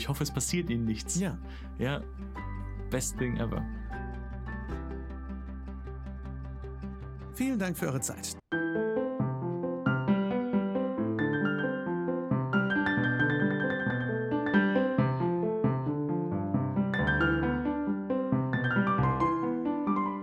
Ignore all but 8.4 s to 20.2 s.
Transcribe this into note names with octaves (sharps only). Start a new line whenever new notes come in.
E3 G6
A3
C4
C3
F3
C4
C3 F6
G3
B3
G3
C4
A2
D3 A6
G6
G3 F6
C4 G6
F3
C4
C3
G3 F6
G6
D4
A6
B2
G6
D3 G6
A6
G3 G6
A6
C4 G6
A6
G6
B2 A6
G6
A3
D4
A6
G3 G6
C4
C3
F3
A3
C3
D3
F3
G2
C3
G3
A6
D2
G6
E3 F6
B3
D4
G3
C4
C3
B2 A6
G6
F6
G3
D6
C2
C6
E3 C6
B3
D4
G3 D6
C6
B5